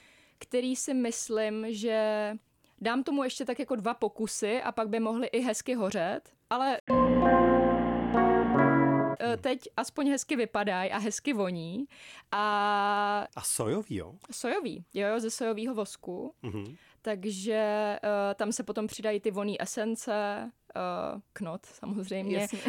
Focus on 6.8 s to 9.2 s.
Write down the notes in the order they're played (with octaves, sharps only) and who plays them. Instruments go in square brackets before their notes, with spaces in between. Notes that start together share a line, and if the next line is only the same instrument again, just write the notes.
[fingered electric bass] A#1 B3 [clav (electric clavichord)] C5
[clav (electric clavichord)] C4 F4
A#3 F#4
C#3 E4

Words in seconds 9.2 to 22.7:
uh, teď aspoň hezky vypadají a hezky voní. A, a sojový, jo? Sojový, jo, jo ze sojového vosku. Mm-hmm. Takže uh, tam se potom přidají ty voný esence, uh, knot samozřejmě, Jasně.